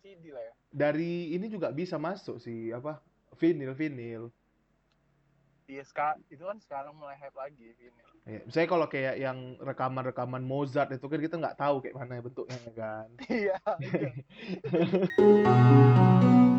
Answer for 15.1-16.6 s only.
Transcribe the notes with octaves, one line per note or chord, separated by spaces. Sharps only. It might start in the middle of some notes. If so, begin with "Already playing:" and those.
Already playing: A#6
G#3
B2
C#3
F#3
B3